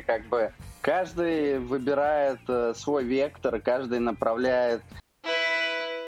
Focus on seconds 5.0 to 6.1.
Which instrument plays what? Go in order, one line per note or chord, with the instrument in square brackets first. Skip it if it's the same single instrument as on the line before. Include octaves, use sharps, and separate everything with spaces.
[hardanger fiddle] E4 B4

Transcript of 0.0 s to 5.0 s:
как бы каждый выбирает э, свой вектор, каждый направляет,